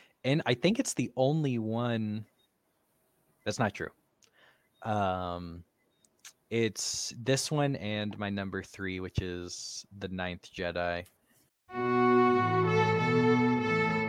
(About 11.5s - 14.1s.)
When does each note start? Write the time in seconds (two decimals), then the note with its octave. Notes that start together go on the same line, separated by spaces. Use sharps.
11.74 B2 F#4
12.37 A2 E3
12.68 A4
12.99 B2 A4
13.61 A2 E3 A4